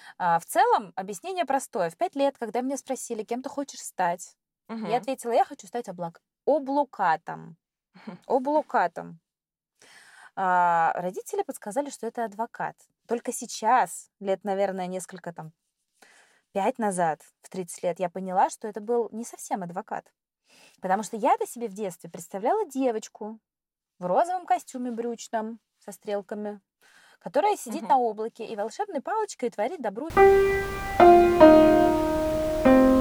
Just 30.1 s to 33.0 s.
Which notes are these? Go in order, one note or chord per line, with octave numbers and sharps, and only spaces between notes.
G4
F4
D#4
C4